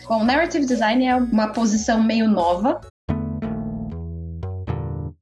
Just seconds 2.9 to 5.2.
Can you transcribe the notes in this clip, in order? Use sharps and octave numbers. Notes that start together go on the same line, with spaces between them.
E2 D3 A3 B3
D#1 A#1 D#2 A3
E2
F#2
E2 G2 A#2 D3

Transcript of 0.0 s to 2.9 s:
Bom, narrative design é uma posição meio nova.